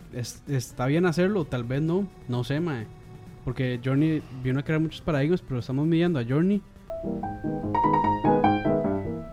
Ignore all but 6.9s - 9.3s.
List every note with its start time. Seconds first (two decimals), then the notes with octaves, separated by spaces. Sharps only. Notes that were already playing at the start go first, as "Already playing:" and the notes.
Already playing: E5
7.03 E3 G3 A#3
7.23 G#2 G5
7.44 D#3 G#3 B3
7.63 G#2
7.75 A#5
7.84 D#3 G#3 B3 B5
7.93 A#5
8.04 G#2 A#5
8.24 D#3 G#3 B3 G#5
8.44 G#2 G5
8.65 D#3 G#3 B3 E5
8.84 G2
9.04 E3 A#3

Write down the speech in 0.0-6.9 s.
es- está bien hacerlo, tal vez no, no sé, mae. Porque Journey vino a crear muchos paradigmas, pero estamos midiendo a Journey